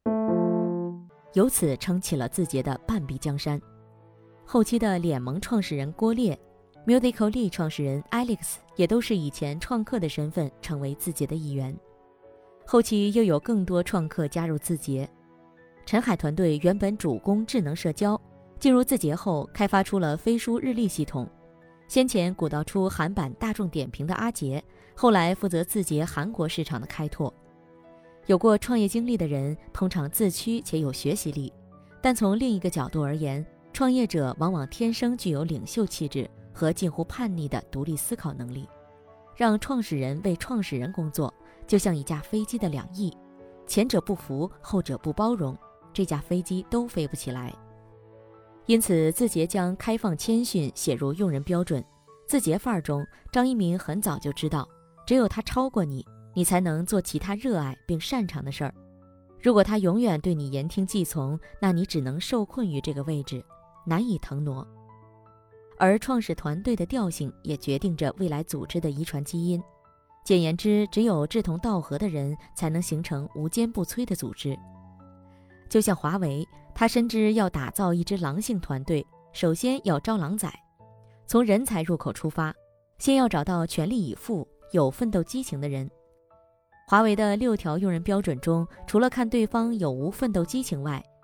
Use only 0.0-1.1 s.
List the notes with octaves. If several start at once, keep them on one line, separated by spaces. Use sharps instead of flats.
A3
F3